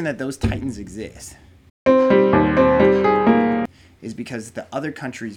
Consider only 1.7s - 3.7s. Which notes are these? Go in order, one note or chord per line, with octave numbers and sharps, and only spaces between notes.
C4
G3
D#2
C4
G3
G#4
A#3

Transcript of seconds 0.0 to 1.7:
that those titans exist